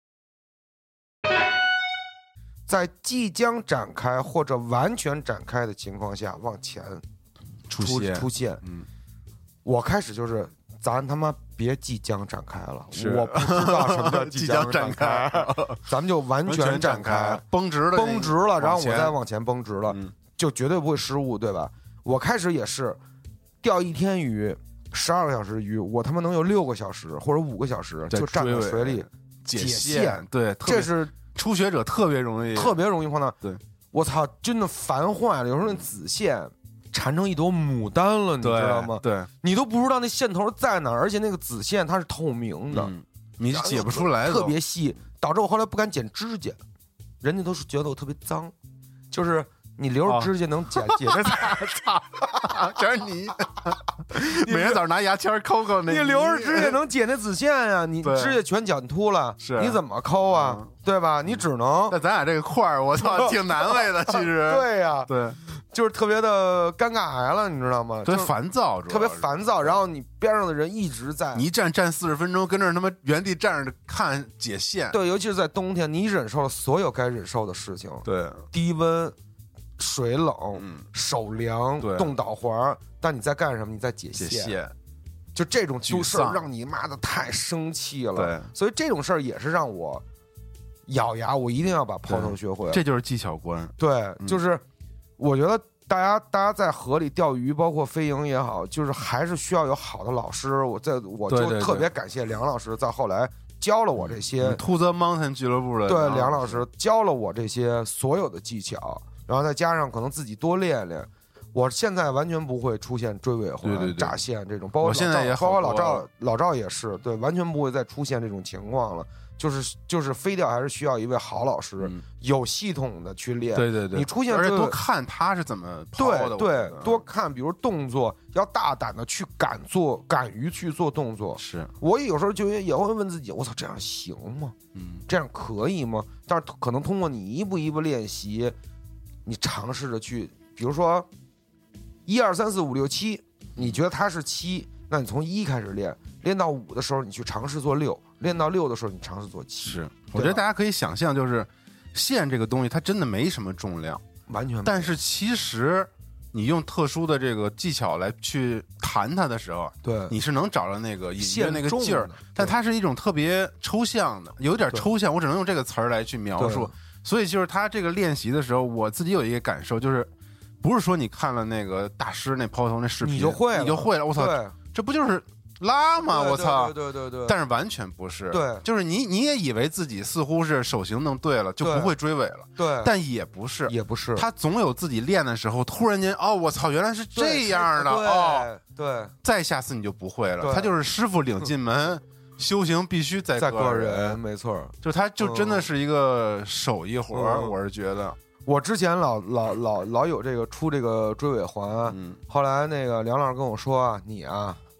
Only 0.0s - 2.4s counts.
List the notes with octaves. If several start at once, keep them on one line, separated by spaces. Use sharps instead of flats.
D#5
F#4
E4
F#5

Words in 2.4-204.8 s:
在即将展开或者完全展开的情况下往前出现出现，嗯，我开始就是咱他妈别即将展开了，我不知道什么叫 即将展开，咱们就完全展开，绷直了，绷直了，然后我再往前绷直了，就绝对不会失误，对吧？我开始也是钓一天鱼。十二个小时鱼，我他妈能有六个小时或者五个小时就站在水里解线，对，这是初学者特别容易，特别容易碰到。对，我操，真的烦坏了。有时候那子线缠成一朵牡丹了，你知道吗？对，你都不知道那线头在哪，而且那个子线它是透明的，你解不出来，特别细，导致我后来不敢剪指甲，人家都是觉得我特别脏，就是。你留着指甲能剪剪着操，全是泥。每天早上拿牙签抠抠那。你留着指甲能剪那子线呀？你指甲全剪秃了，是？你怎么抠啊？对吧？你只能。那咱俩这个块儿，我操， 挺难为的。其实。对呀。对。就是特别的尴尬癌了，你知道吗？特别烦躁，特别烦躁。然后你边上的人一直在，你一站站四十分钟，跟那他妈原地站着看解线。对，尤其是在冬天，你忍受了所有该忍受的事情。对，低温。水冷，手凉，冻导环，但你在干什么？你在解线，就这种就事让你妈的太生气了。对，所以这种事儿也是让我咬牙，我一定要把抛头学会。这就是技巧关。对，就是我觉得大家大家在河里钓鱼，包括飞营也好，就是还是需要有好的老师。我在我就特别感谢梁老师，在后来 教了我这些兔子 Mountain 俱乐部的对梁老师教了我这些所有的技巧。然后再加上可能自己多练练，我现在完全不会出现追尾环、炸线这种。包括现在也包括老赵，老赵也是对，完全不会再出现这种情况了。就是就是飞钓还是需要一位好老师，有系统的去练。对对对，你出现而且多看他是怎么对对，多看，比如动作要大胆的去敢做，敢于去做动作。是我有时候就也会问自己：我操，这样行吗？嗯，这样可以吗？但是可能通过你一步一步练习。你尝试着去，比如说，一二三四五六七，你觉得它是七，那你从一开始练，练到五的时候你去尝试做六，练到六的时候你尝试做七。是，我觉得大家可以想象，就是线这个东西它真的没什么重量，完全。但是其实你用特殊的这个技巧来去弹它的时候，对，你是能找到那个隐约那个劲儿，但它是一种特别抽象的，有点抽象，我只能用这个词儿来去描述。所以就是他这个练习的时候，我自己有一个感受，就是不是说你看了那个大师那抛头那视频，你就会你就会了，我操，这不就是？拉嘛，我操！对对对，但是完全不是，对，就是你你也以为自己似乎是手型弄对了，就不会追尾了，对，但也不是，也不是，他总有自己练的时候，突然间，哦，我操，原来是这样的，哦，对，再下次你就不会了，他就是师傅领进门，修行必须在个人，没错，就他就真的是一个手艺活我是觉得，我之前老老老老有这个出这个追尾环，嗯，后来那个梁老师跟我说啊，你啊，